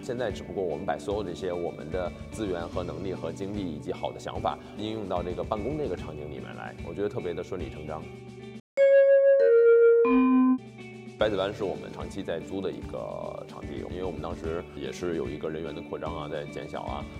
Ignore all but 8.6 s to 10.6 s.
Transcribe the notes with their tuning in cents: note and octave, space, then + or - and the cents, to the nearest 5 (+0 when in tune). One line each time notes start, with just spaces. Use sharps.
C#5 -15
A#4 -5
C4 -35